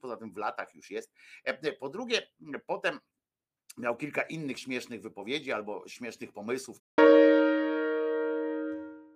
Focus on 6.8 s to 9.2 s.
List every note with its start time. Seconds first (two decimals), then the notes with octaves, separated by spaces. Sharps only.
6.98 D#4 A#4 C#5